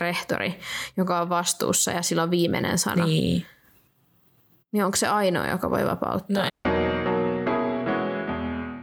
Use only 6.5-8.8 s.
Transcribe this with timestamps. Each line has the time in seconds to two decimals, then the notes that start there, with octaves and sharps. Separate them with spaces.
6.65 E2 B2 F#3 A#3 D#4
7.05 B2 F#3 A#3
7.46 B2 A#3 C#4 E4 G#4
7.86 E3 G#3 C#4 F#4
8.27 E2 B2 G#3